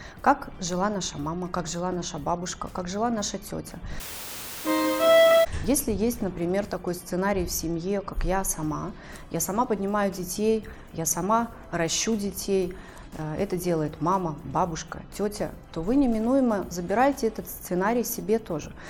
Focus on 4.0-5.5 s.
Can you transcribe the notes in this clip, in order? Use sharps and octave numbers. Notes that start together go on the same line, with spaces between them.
D#4 C5
E5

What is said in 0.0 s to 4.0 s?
Как жила наша мама, как жила наша бабушка, как жила наша тетя.